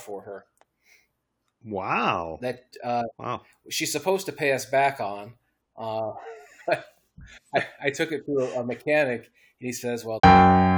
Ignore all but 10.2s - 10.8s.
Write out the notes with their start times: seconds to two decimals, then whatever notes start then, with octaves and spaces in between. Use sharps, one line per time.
10.23 F#2 G5